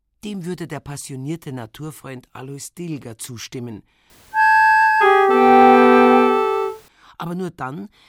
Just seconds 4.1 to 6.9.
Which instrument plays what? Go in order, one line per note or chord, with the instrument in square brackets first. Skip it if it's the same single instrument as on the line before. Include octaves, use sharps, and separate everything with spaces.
[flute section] A5 G6 G#6
[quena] G4 [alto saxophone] G#4
[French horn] B3 [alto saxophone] A4 [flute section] G5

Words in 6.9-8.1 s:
aber nur dann,